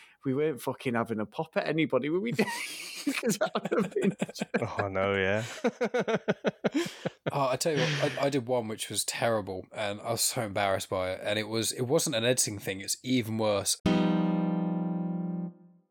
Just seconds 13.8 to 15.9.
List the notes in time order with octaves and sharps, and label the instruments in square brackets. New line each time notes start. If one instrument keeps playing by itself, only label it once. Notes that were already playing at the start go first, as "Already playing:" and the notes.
[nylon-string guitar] F3 G3 B3 D#4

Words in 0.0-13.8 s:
we weren't fucking having a pop at anybody, were we? because that would have been. oh no, yeah. oh, I tell you what, I, I, did one which was terrible, and I was so embarrassed by it. And it was it wasn't an editing thing; it's even worse.